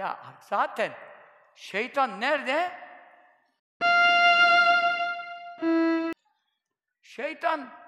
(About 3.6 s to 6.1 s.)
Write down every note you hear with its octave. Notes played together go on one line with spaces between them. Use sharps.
F5
E4